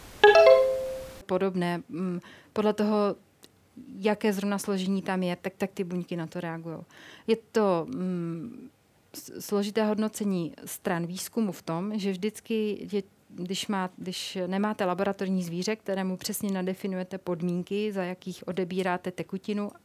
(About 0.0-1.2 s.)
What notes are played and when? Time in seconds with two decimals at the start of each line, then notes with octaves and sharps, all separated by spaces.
0.24 G#4
0.35 E5
0.46 C5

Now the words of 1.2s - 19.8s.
podobné. Um, podle toho, jaké zrovna složení tam je, tak, tak ty buňky na to reagují. Je to um, složité hodnocení stran výzkumu v tom, že vždycky je když, má, když nemáte laboratorní zvíře, kterému přesně nadefinujete podmínky, za jakých odebíráte tekutinu